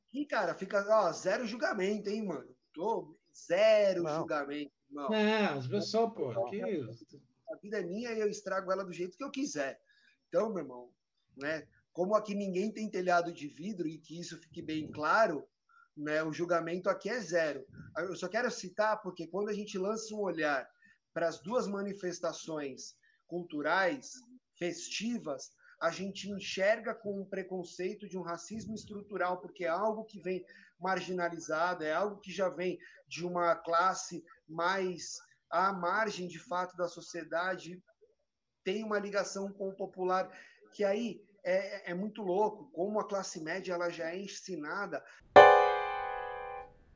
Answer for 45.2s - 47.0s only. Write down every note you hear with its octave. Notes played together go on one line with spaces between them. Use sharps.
G#4 B4 C5 D5 F#5 G5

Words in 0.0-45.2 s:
E, cara, fica ó, zero julgamento, hein, mano? Tô Zero não. julgamento, irmão. Não, pessoal, pô, que... a vida é minha e eu estrago ela do jeito que eu quiser. Então, meu irmão, né? Como aqui ninguém tem telhado de vidro e que isso fique bem claro, né? O julgamento aqui é zero. Eu só quero citar porque quando a gente lança um olhar para as duas manifestações culturais festivas, a gente enxerga com um preconceito de um racismo estrutural, porque é algo que vem marginalizado, é algo que já vem de uma classe mais à margem, de fato, da sociedade, tem uma ligação com o popular, que aí é, é, muito louco como a classe média ela já é ensinada